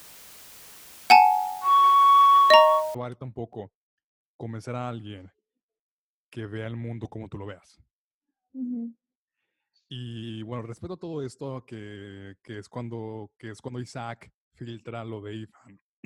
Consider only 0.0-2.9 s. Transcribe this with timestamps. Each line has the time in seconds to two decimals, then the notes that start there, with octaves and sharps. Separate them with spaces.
1.10 F#5 G#5 A5
1.63 C#6
2.50 D#5 A#5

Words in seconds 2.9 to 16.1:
vale tampoco convencer a alguien que vea el mundo como tú lo veas. Y bueno, respecto a todo esto, que, que es cuando, que es cuando Isaac filtra lo de Ethan